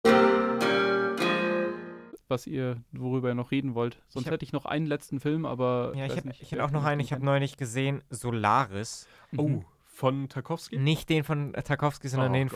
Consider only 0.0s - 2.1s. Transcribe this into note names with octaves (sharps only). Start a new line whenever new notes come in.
C3 G3 A#3 C4 G4
A#2 G3 C#4
G2 F3 G#3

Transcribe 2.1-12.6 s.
was ihr, worüber ihr noch reden wollt? Sonst hab- hätte ich noch einen letzten Film, aber. Ja, ich habe nicht, ich hab wer auch noch einen, ich habe neulich gesehen, Solaris. Oh, Mhm. von Tarkovsky? Nicht den von Tarkovsky, sondern Oh den Gott.